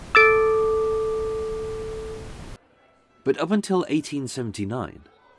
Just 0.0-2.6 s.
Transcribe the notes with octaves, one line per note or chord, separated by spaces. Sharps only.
A4 D6 E6 A6 D7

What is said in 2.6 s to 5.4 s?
But up until 1879,